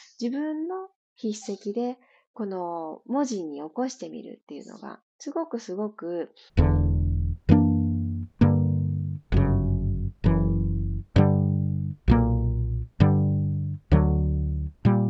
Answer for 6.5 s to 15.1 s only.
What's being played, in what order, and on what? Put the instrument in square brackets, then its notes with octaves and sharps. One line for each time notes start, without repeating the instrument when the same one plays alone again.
[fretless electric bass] E1 E2 D3
F#2 E3 A#3 D4
G2 D3 A#3
G1 F#2 C#3
F#1 F#2 E3
G2 D3 G3
B1 A#2 A#3
G2 D3 G3
D2 D3 F#3
A#2 G3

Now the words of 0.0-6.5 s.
自分の筆跡でこの文字に起こしてみるっていうのがすごくすごく、